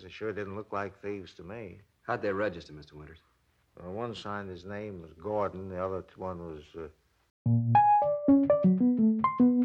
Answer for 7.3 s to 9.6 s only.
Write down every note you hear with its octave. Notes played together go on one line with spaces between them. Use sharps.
A#2
G#5
D5
C#4
D5
F#3
B3
A3
C6
B3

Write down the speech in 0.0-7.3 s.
They sure didn't look like thieves to me. How'd they register, Mr. Winters? Uh, one signed his name was Gordon. The other one was uh,